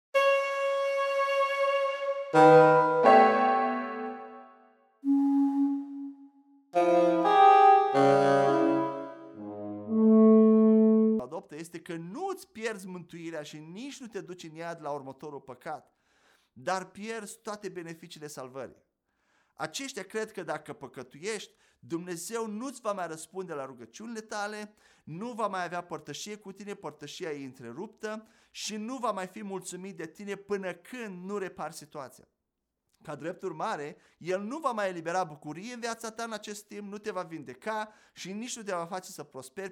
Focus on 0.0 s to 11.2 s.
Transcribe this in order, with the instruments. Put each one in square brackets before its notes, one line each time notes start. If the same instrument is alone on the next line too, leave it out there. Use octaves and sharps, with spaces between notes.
[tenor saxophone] C#5
[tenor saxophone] D#3 [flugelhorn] B4
[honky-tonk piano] A3 B3 G4 C#5 E5
[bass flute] C#4
[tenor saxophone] F3 [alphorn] E4
[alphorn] G4 [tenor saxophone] G#4
[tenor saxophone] C#3 [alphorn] G3
[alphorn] E4
[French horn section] G#2
A3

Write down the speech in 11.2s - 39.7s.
o adoptă este că nu îți pierzi mântuirea și nici nu te duci în iad la următorul păcat, dar pierzi toate beneficiile salvării. Aceștia cred că dacă păcătuiești, Dumnezeu nu-ți va mai răspunde la rugăciunile tale, nu va mai avea părtășie cu tine, părtășia e întreruptă și nu va mai fi mulțumit de tine până când nu repari situația. Ca drept urmare, El nu va mai elibera bucurie în viața ta în acest timp, nu te va vindeca și nici nu te va face să prosperi